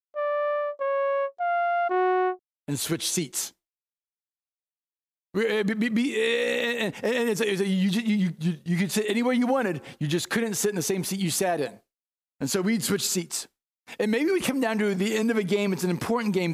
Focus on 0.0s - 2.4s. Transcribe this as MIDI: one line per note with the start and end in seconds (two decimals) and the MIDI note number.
0.16 0.70 74
0.80 1.26 73
1.40 1.88 77
1.89 2.30 66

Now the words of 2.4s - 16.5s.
and switch seats. And it's, it's you, you, you could sit anywhere you wanted, you just couldn't sit in the same seat you sat in. And so we'd switch seats. And maybe we come down to the end of a game. It's an important game.